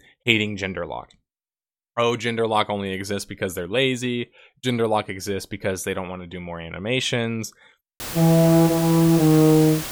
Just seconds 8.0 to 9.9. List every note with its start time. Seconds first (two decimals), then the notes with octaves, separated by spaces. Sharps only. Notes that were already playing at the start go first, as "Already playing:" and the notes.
8.15 E3
8.68 E3
9.19 D#3